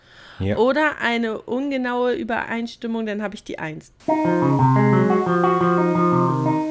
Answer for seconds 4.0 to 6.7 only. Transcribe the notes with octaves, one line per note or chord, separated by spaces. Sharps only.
D#4
F3
C#3
C3
G#3
F#3
F#4
F3
F#4
F3
D#4
F3
C3
D#3
D#4